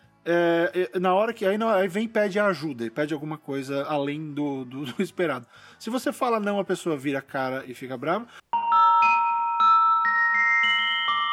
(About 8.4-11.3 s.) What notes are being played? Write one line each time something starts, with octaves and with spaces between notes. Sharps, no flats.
A#5
E6
D#7
E6
A#6
C7
F#7
G7
D6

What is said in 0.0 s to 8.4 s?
É, é, na hora que. Aí, aí vem e pede ajuda, pede alguma coisa além do, do, do, esperado. Se você fala não, a pessoa vira a cara e fica brava.